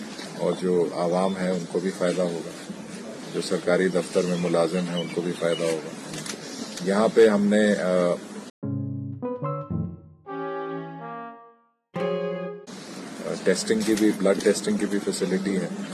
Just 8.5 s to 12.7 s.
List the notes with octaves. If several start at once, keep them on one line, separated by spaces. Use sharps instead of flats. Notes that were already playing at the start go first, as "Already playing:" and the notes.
G#2 C3 G#3 C#4
B3 C4 B4
D3 C#5 C6 E6
F2 A2 D#3
E3 C#4 G4
A#3
F3 F#3 G#4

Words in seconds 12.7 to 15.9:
ٹیسٹنگ کی بھی بلڈ ٹیسٹنگ کی بھی فیسلٹی ہے